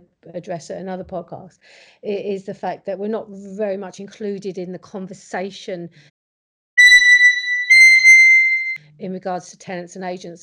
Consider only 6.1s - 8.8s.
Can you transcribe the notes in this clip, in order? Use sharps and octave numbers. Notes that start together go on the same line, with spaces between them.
B6
C7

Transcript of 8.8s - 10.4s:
in regards to tenants and agents,